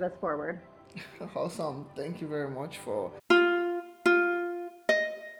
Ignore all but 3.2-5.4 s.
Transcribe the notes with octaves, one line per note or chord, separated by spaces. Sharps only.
F4
F4
D#5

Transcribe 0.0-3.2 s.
us forward. Awesome. Thank you very much for